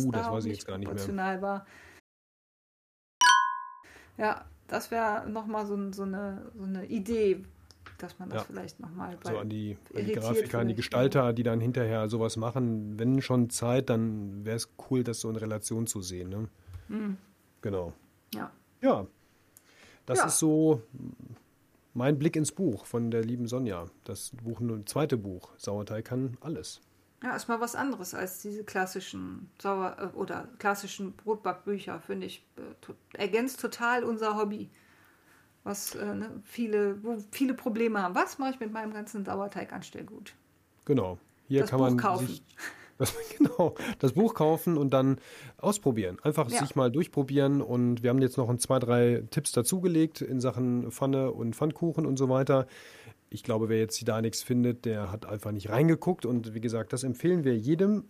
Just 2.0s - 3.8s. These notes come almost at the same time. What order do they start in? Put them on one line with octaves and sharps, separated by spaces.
B5 G#6 F#6 C6